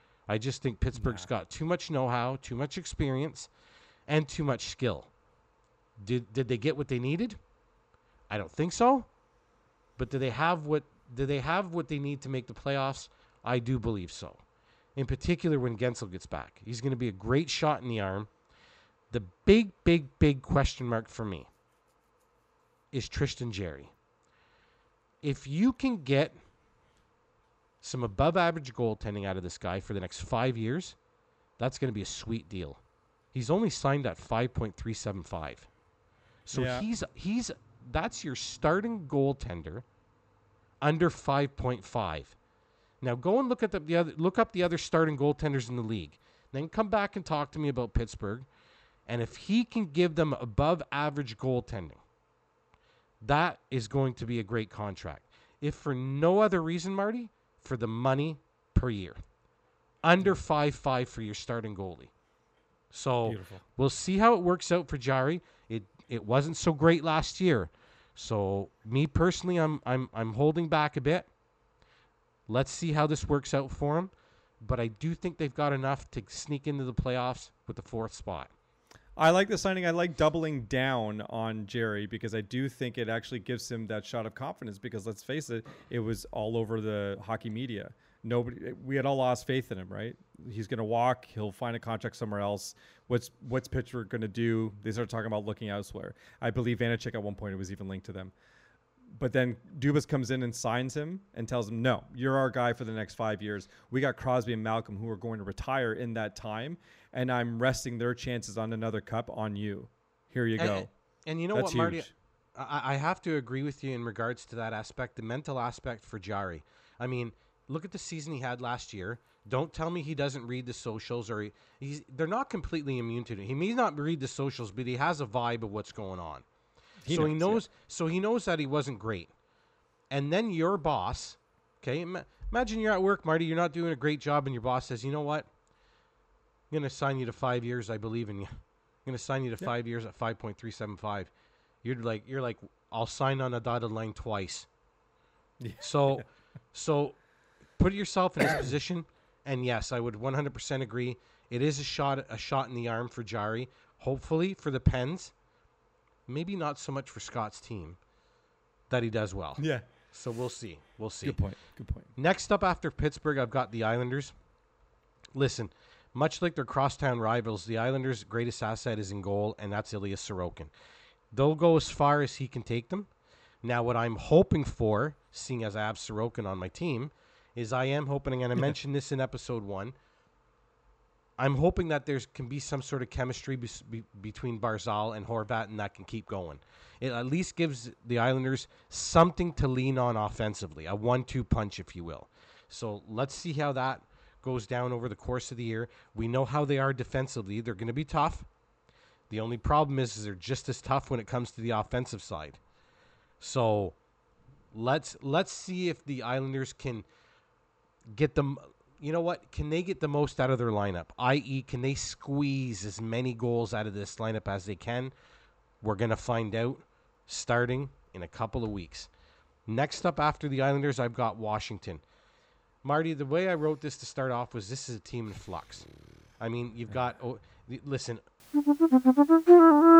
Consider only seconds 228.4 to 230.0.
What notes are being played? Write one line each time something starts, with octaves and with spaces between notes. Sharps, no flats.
D4
D4
E4
C4
C4
D4
E4
F4
E4
D4
E4